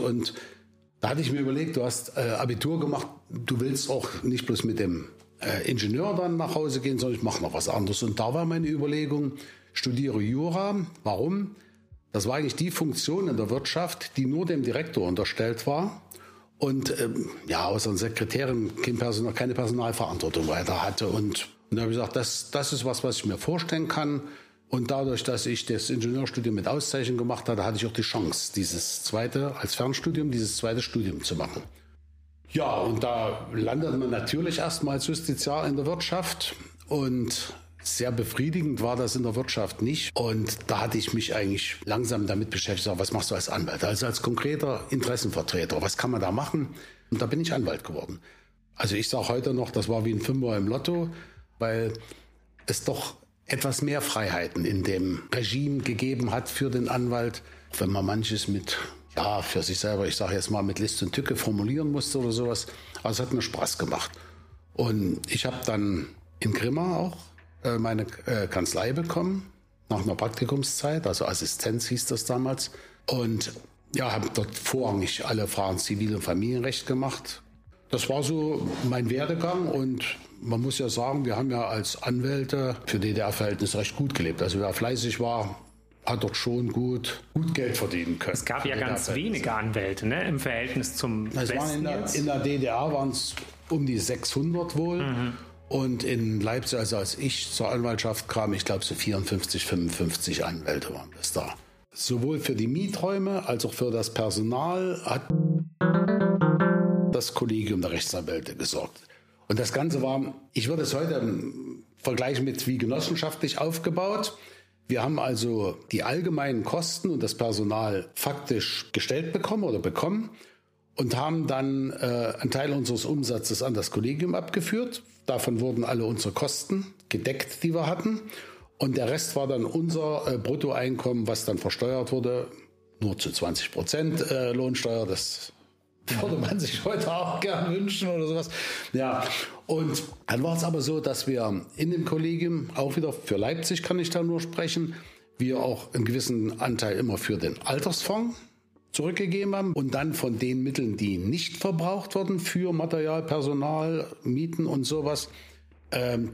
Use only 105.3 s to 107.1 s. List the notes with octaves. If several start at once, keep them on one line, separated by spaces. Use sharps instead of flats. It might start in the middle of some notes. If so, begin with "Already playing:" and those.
Already playing: D#3 F3
E3 F#3
F3 G3
G3 A3
F3 G3
D#3 F3
F3 G3